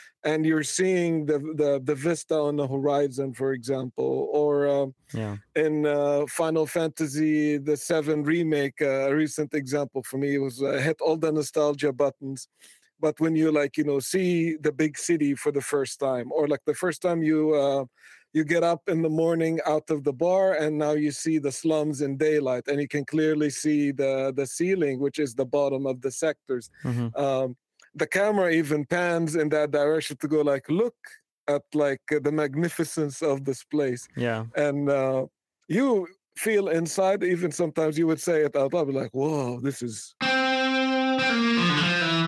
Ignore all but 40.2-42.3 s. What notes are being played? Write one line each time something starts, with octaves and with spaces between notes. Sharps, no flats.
C4
C4
A#3
F3
D3
E3
F3
E3